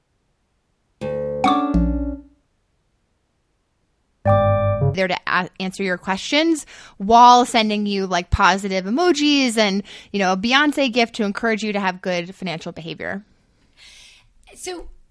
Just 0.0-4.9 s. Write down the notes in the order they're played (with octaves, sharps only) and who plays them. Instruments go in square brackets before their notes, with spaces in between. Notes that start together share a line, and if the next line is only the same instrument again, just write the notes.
[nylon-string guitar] D2
[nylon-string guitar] C#4 D4 [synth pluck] F#5 C#6 D6
[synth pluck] A#1
[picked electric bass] G1 G#2 [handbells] D5 G5 D6
[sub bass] C#3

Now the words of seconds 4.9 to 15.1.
there to a- answer your questions while sending you like positive emojis and you know a Beyonce gift to encourage you to have good financial behavior. So,